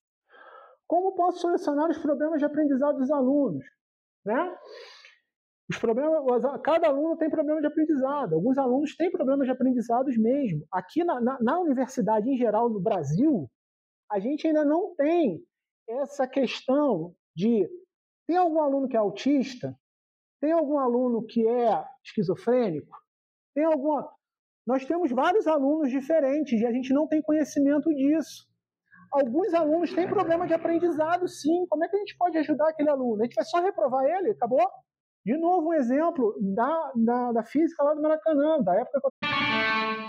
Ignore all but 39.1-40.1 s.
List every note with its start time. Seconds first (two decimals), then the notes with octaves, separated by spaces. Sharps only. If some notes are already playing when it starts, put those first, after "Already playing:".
39.24 D4
39.33 C#4
39.42 D4
39.51 A3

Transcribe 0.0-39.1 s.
Como posso solucionar os problemas de aprendizado dos alunos? Né? Os problemas, cada aluno tem problema de aprendizado. Alguns alunos têm problemas de aprendizado mesmo. Aqui na, na, na universidade em geral no Brasil, a gente ainda não tem essa questão de tem algum aluno que é autista, tem algum aluno que é esquizofrênico, tem alguma. Nós temos vários alunos diferentes e a gente não tem conhecimento disso. Alguns alunos têm problema de aprendizado, sim. Como é que a gente pode ajudar aquele aluno? A gente vai só reprovar ele? Acabou? De novo, um exemplo da, da, da física lá do Maracanã, da época que eu